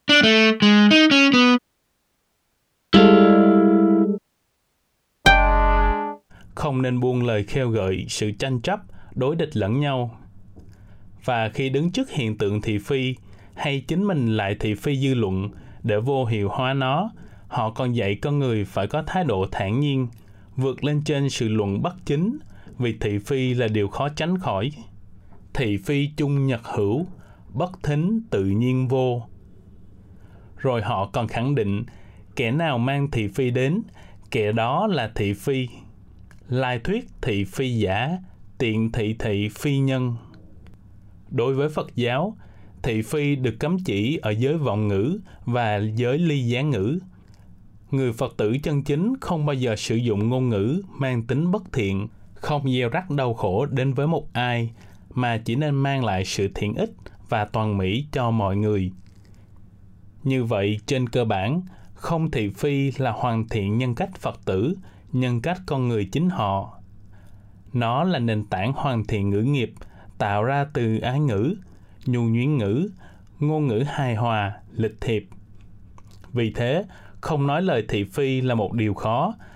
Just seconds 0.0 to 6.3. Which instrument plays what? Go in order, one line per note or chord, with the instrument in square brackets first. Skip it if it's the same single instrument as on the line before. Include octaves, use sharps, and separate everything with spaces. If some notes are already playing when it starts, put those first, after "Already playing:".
[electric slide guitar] D4
A3
G#3
D#4
C#4
B3
[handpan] G3 G#3 A4 [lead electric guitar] E4 F5
[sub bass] F#1 [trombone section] G#3 D4 [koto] G5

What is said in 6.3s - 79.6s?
không nên buông lời khêu gợi sự tranh chấp, đối địch lẫn nhau. Và khi đứng trước hiện tượng thị phi, hay chính mình lại thị phi dư luận để vô hiệu hóa nó, họ còn dạy con người phải có thái độ thản nhiên, vượt lên trên sự luận bất chính, vì thị phi là điều khó tránh khỏi. Thị phi chung nhật hữu, bất thính tự nhiên vô. Rồi họ còn khẳng định, kẻ nào mang thị phi đến, kẻ đó là thị phi. Lai thuyết thị phi giả, tiện thị thị phi nhân. Đối với Phật giáo, thị phi được cấm chỉ ở giới vọng ngữ và giới ly gián ngữ. Người Phật tử chân chính không bao giờ sử dụng ngôn ngữ mang tính bất thiện, không gieo rắc đau khổ đến với một ai, mà chỉ nên mang lại sự thiện ích và toàn mỹ cho mọi người. Như vậy, trên cơ bản, không thị phi là hoàn thiện nhân cách Phật tử, nhân cách con người chính họ. Nó là nền tảng hoàn thiện ngữ nghiệp, tạo ra từ ái ngữ, nhu nhuyễn ngữ, ngôn ngữ hài hòa, lịch thiệp. Vì thế, không nói lời thị phi là một điều khó